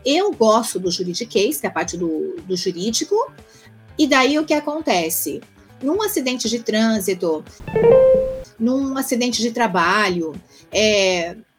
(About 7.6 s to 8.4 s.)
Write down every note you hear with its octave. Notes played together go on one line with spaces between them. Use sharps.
A5
A4
A#4
C5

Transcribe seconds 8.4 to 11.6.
num acidente de trabalho, é,